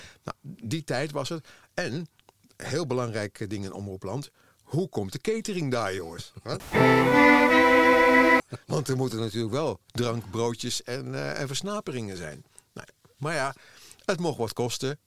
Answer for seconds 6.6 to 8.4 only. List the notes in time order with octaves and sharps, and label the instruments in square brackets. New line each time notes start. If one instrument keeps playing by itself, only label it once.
[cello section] C3 E3 [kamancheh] A4
[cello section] B3 D4 [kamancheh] B4
[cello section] C4 E4